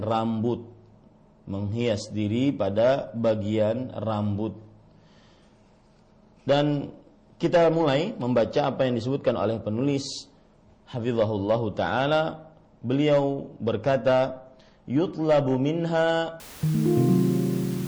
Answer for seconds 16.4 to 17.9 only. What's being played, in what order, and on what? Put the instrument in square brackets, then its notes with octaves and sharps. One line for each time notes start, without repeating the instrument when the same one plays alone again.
[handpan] D#3
A3
F4
C3
F#3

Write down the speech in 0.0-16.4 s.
rambut. Menghias diri pada bagian rambut. Dan kita mulai membaca apa yang disebutkan oleh penulis Hafizahullah taala beliau berkata minha